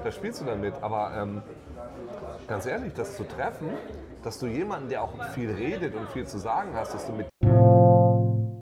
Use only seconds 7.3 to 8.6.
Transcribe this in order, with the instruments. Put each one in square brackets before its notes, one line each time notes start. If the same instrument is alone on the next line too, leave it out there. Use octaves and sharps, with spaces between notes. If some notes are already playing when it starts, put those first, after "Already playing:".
[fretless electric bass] A2 C3 [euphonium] F3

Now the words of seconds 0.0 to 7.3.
da spielst du dann mit. Aber ähm, ganz ehrlich, das zu treffen, dass du jemanden, der auch viel redet und viel zu sagen hast, dass du mit